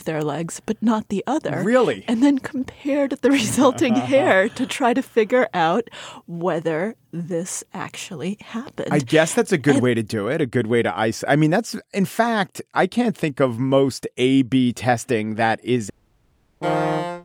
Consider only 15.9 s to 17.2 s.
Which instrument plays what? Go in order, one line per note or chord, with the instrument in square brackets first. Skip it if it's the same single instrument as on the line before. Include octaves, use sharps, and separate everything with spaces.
[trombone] D#3 [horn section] F3